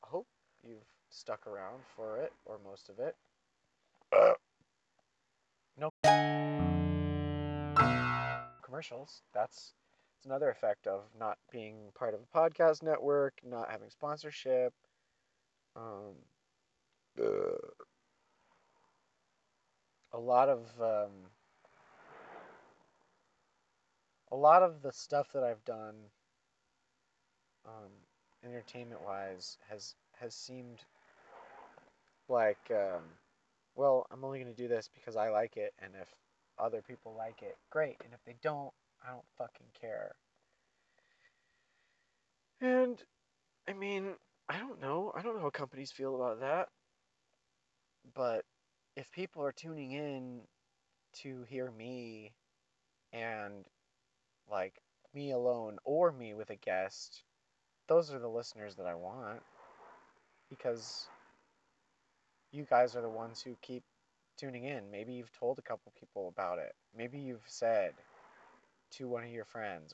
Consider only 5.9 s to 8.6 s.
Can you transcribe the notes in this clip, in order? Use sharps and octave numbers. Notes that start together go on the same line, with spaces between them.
D3 D#5 F#5 G#5
F2
B1 E6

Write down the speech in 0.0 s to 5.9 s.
I hope you've stuck around for it, or most of it. no